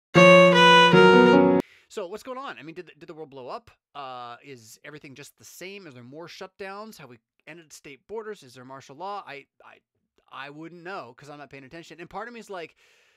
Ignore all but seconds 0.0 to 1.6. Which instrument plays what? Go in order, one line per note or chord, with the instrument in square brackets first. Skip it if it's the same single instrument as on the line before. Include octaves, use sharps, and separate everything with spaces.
[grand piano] F3 [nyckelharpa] C#5
[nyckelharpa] B4
[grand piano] F#3 [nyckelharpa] A#4
[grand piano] B3
C#4